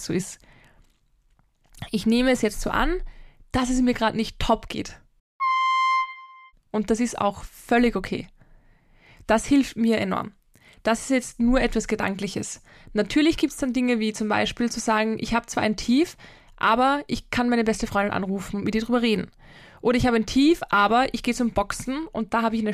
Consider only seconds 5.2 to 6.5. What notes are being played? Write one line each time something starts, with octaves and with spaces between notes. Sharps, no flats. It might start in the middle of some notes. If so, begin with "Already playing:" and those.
C6